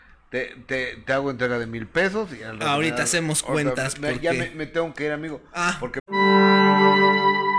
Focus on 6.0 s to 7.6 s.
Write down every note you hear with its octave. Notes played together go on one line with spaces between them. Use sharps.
D3 G3 B5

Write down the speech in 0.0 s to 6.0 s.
Te, te, te hago entrega de mil pesos. Y al Ahorita hacemos ahorita cuentas, me- Ya porque- me, me tengo que ir, amigo. Ah, porque